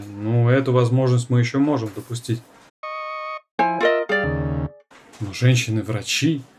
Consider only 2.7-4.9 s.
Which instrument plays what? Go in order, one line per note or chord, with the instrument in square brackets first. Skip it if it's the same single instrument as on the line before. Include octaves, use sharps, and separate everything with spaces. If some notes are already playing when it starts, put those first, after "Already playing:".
[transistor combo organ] D#5 C#6
[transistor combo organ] F3 [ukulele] E4 C5 G#5
[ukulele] F4 A#4 D#5 [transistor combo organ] E5
[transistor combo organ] G3 F5 [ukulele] G#4 D5
[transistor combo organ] D#2 C#3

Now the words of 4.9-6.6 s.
Но женщины-врачи–